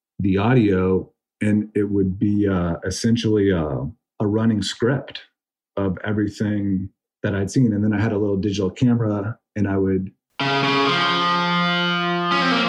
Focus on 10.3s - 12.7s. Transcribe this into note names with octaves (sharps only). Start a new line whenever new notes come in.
C#3
C#3
F3
C#4
C4
A#3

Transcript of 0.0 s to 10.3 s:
the audio and it would be uh, essentially a, a running script of everything that I'd seen. And then I had a little digital camera and I would